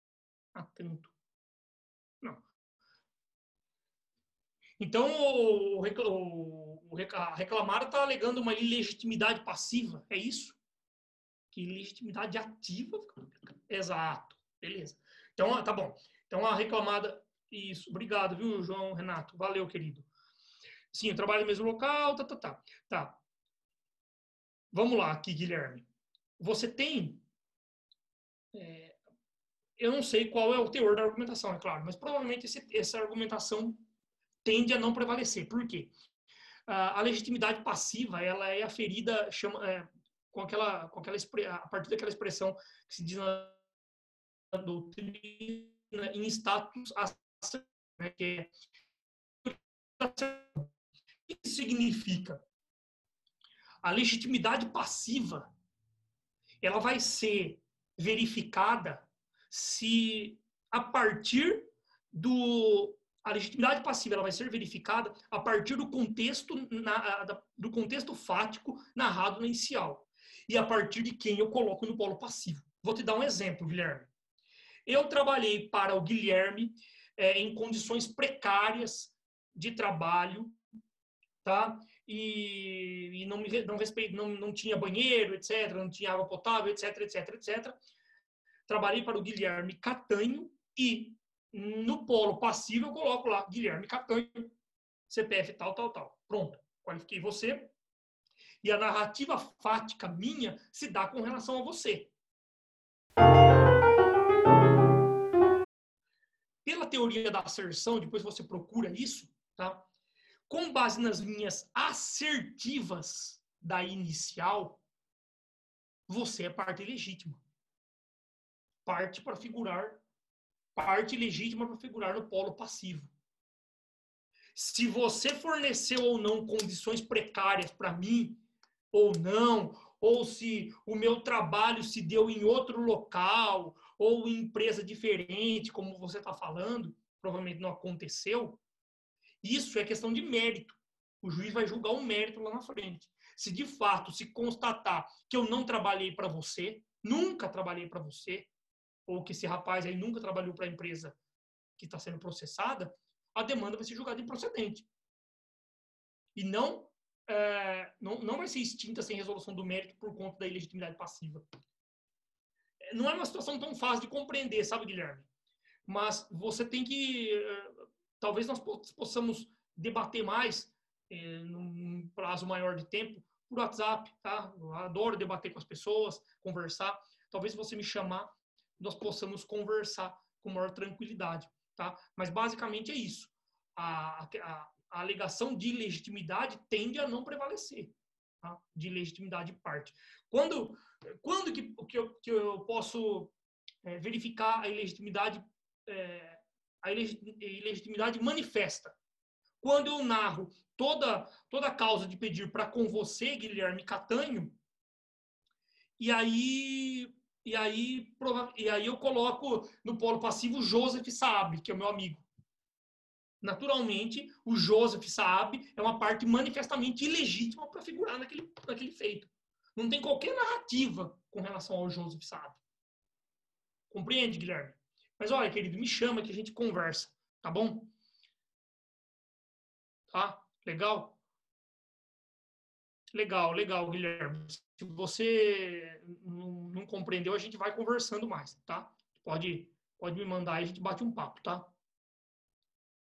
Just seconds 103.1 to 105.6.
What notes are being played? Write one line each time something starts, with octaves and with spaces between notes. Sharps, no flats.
F2 C3 D#3 F5
F5
C5
B4
A#4
F#4
G4
G#4
C3 E3 G#3 C#4 A4
G#4
G4
F4
F#4